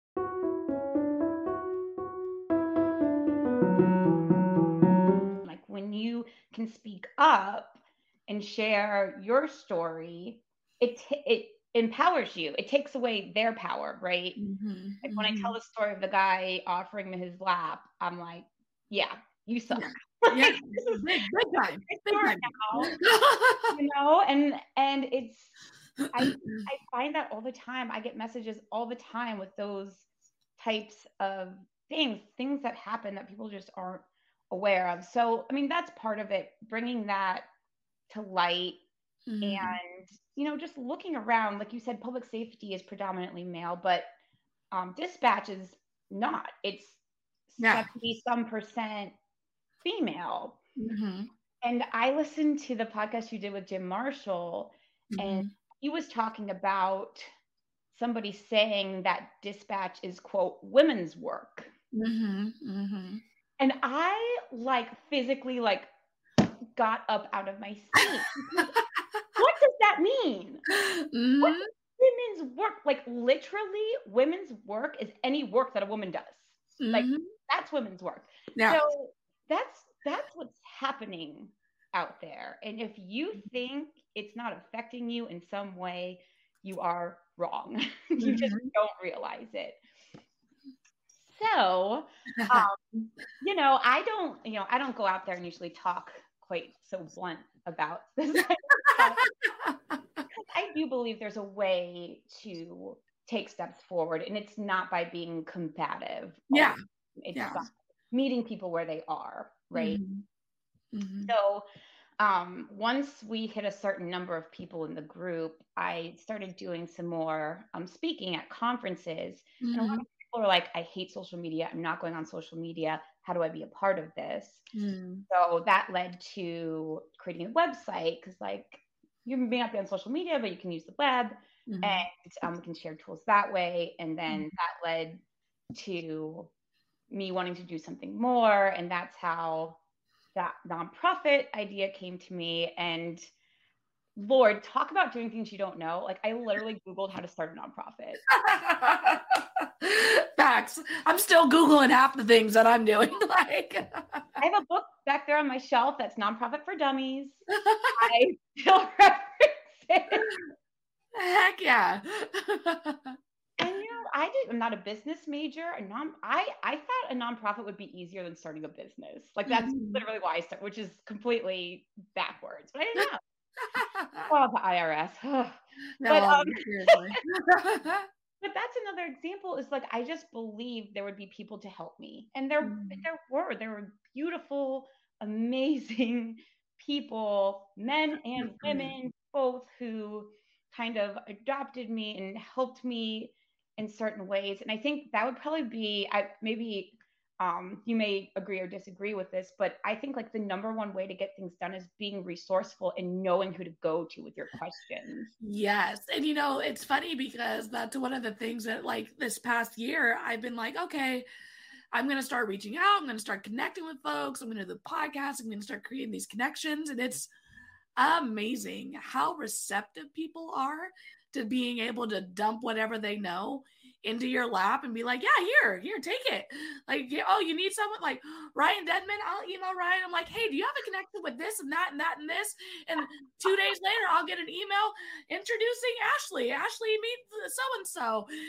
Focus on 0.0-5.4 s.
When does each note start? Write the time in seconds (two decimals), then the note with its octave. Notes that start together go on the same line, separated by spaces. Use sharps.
0.17 F#4
0.43 E4
0.68 C#4
0.95 D4
1.20 E4
1.46 F#4
1.98 F#4
2.50 E4
2.76 E4
3.01 D4
3.27 D4
3.45 B3
3.62 F#3
3.79 F#3
4.05 E3
4.30 F#3
4.56 E3
4.82 F#3
5.07 G3